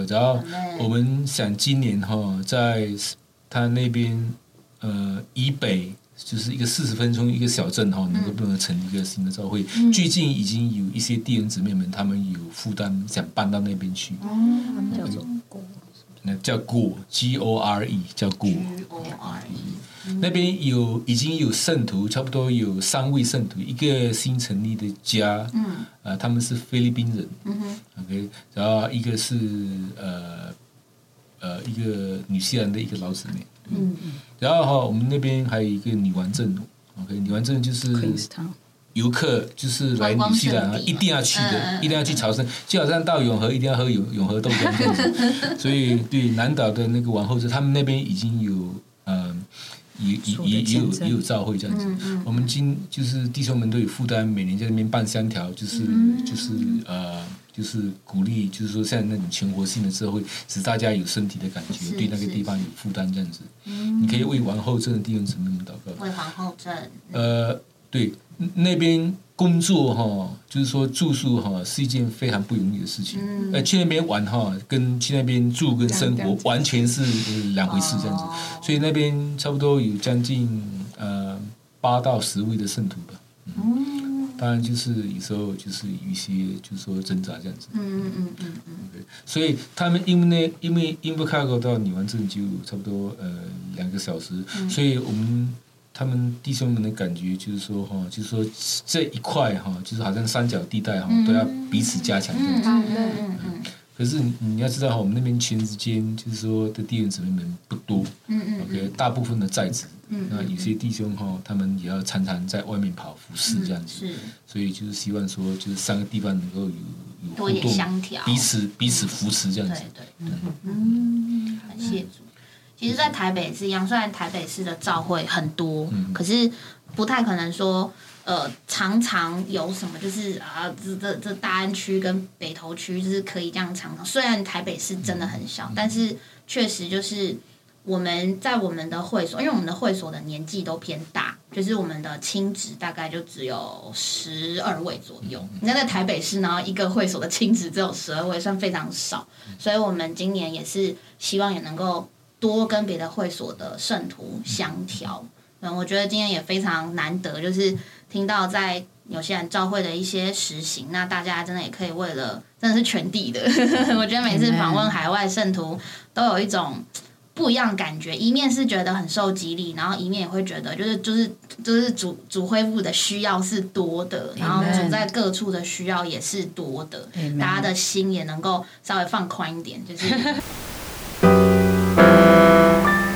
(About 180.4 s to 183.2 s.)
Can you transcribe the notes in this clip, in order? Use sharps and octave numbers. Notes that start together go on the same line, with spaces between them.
F#2 G4 B4 G5 D#6
F2 E3 F3 G3 C5 F6 G#6
D6 A6